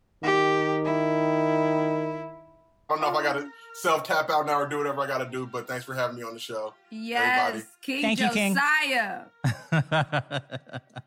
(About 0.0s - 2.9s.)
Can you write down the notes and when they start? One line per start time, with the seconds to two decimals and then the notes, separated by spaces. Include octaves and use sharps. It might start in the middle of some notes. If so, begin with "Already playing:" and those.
0.23 D#3 G4
0.85 E4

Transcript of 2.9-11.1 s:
don't know if I got to self tap out now or do whatever I got to do, but thanks for having me on the show. Yes, Everybody. King Thank you, King. Josiah.